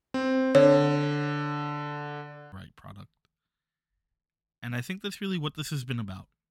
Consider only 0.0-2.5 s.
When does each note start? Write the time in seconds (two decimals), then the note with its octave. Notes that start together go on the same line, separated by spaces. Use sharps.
0.14 C4
0.55 D3 C#5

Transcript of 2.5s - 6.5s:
right product. And I think that's really what this has been about.